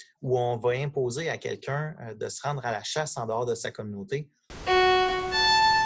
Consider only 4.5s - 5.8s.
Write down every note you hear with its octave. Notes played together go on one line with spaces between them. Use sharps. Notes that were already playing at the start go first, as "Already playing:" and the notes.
F#4
A5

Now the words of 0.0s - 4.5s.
où on va imposer à quelqu'un de se rendre à la chasse en dehors de sa communauté